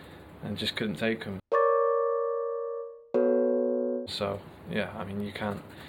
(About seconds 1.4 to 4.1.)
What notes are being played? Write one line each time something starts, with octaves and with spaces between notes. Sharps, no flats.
A#4 C#5 D5 C#6 D6 A6
B3 F#4 A4 B4 C#5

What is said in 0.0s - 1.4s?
and just couldn't take them.